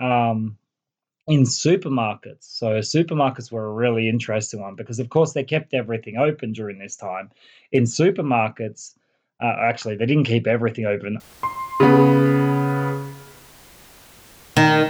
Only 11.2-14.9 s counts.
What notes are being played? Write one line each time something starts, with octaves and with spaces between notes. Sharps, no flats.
C6
C#3 B3
D#3